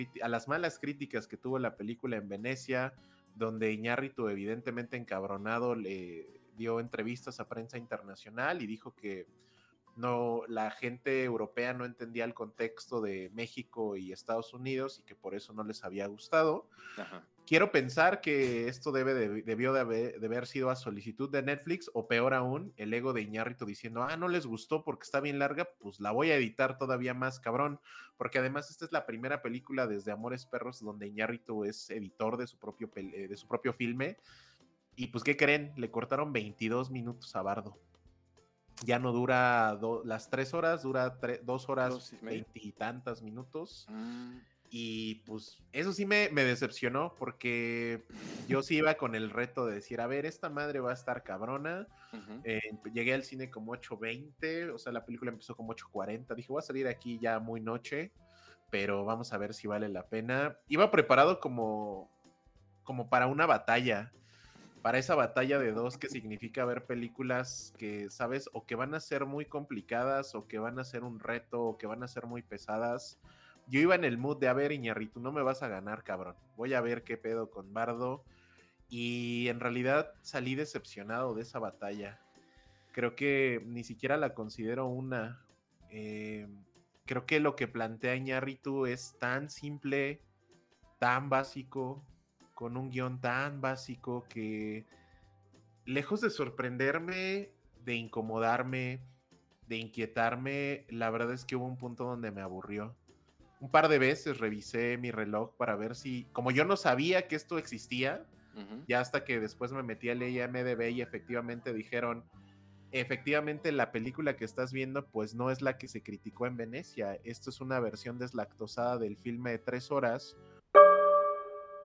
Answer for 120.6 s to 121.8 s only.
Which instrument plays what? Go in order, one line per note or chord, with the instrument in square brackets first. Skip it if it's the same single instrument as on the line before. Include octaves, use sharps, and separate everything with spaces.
[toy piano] G#4 D5 D6